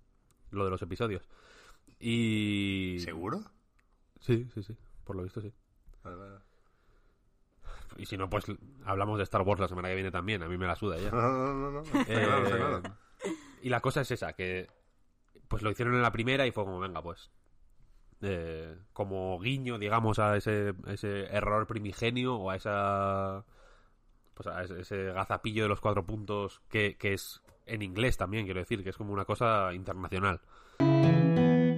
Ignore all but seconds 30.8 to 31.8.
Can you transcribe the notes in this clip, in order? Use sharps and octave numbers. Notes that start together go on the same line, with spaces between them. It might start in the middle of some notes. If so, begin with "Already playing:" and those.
Already playing: C#3 E4
E3
B3